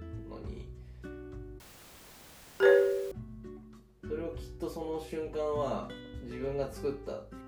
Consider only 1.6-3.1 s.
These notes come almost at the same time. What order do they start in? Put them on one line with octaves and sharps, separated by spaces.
G4 B4 C#5